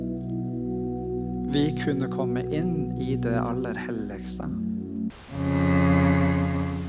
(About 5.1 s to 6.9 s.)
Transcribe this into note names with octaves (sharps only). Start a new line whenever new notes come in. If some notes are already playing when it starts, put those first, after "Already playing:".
F2 C#3